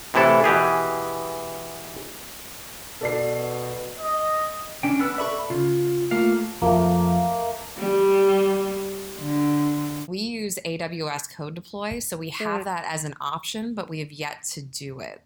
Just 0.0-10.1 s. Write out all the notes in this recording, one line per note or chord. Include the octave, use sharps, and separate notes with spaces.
A2 C3 E3 E4 A4
B2 E3 G4 G#4
B2 A4 D5 C7
D#5
C#4 D4 G5
B3 B4 E6
A4 D5 E5 B5 C#6
C#3 F4
A3 A#3 F4 F5
F2 F3 A3 A#3
G3
D3